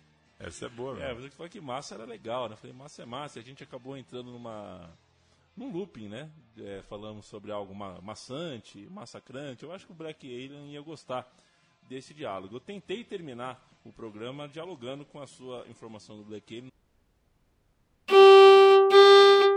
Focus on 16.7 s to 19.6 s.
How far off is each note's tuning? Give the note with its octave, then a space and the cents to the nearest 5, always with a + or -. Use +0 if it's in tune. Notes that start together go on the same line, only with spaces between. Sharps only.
G4 -10
G4 +25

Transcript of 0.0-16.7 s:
Essa é boa, né? É, você falou que massa era legal, né? Eu falei, massa é massa. E a gente acabou entrando numa num looping, né? É, falamos sobre algo ma maçante, massacrante. Eu acho que o Black Alien ia gostar desse diálogo. Eu tentei terminar o programa dialogando com a sua informação do Black Game.